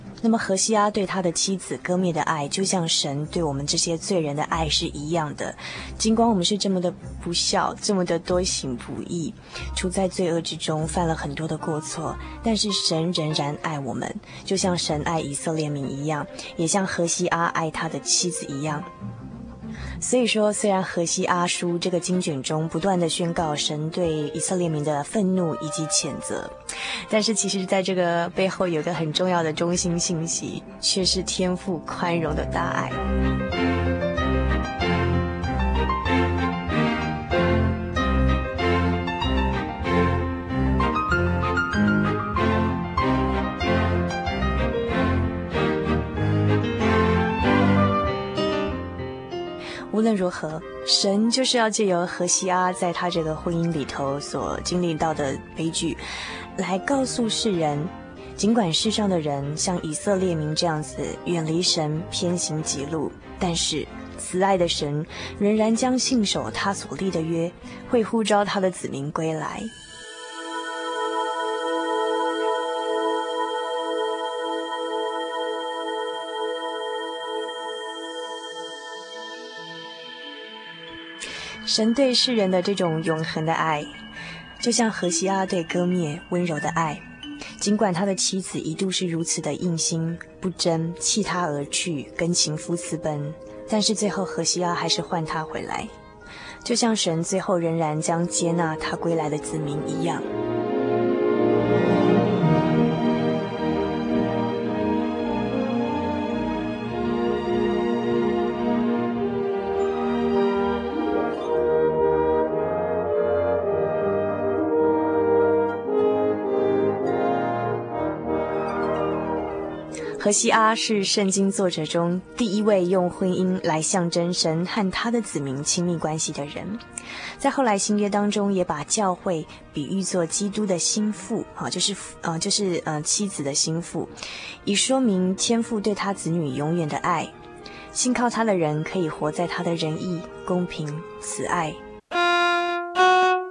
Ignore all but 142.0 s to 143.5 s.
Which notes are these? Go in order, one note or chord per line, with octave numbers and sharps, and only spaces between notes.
F4
F#4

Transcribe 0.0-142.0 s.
那么，何西阿对他的妻子割灭的爱，就像神对我们这些罪人的爱是一样的。尽管我们是这么的不孝，这么的多行不义，处在罪恶之中，犯了很多的过错，但是神仍然爱我们，就像神爱以色列民一样，也像何西阿爱他的妻子一样。所以说，虽然河西阿叔这个经卷中不断的宣告神对以色列民的愤怒以及谴责，但是其实在这个背后有个很重要的中心信息，却是天赋宽容的大爱。论如何，神就是要借由荷西阿在他这个婚姻里头所经历到的悲剧，来告诉世人：尽管世上的人像以色列民这样子远离神、偏行己路，但是慈爱的神仍然将信守他所立的约，会呼召他的子民归来。神对世人的这种永恒的爱，就像荷西阿对歌篾温柔的爱。尽管他的妻子一度是如此的硬心不争，弃他而去，跟情夫私奔，但是最后荷西阿还是唤他回来，就像神最后仍然将接纳他归来的子民一样。何西阿是圣经作者中第一位用婚姻来象征神和他的子民亲密关系的人，在后来新约当中也把教会比喻作基督的心腹，啊，就是呃，就是呃妻子的心腹，以说明天父对他子女永远的爱，信靠他的人可以活在他的仁义、公平、慈爱、